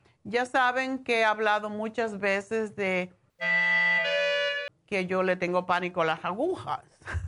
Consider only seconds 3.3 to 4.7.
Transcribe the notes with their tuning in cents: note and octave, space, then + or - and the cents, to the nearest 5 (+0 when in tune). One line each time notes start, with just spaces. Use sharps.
F3 +0 E5 +0
B4 +0 D5 -40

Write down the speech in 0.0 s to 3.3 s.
Ya saben que he hablado muchas veces de